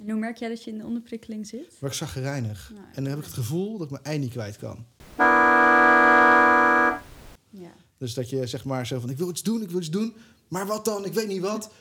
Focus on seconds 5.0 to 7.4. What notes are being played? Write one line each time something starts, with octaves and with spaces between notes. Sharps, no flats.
B3 D4 E4 A#4